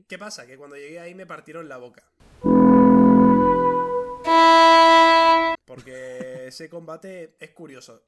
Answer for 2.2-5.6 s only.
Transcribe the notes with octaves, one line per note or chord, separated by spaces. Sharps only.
F1 B4
E4